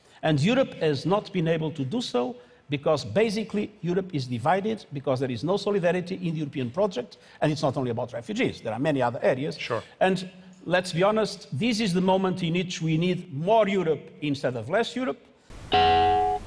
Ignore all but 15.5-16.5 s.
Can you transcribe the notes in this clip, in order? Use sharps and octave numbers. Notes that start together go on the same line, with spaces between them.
G#4 F#5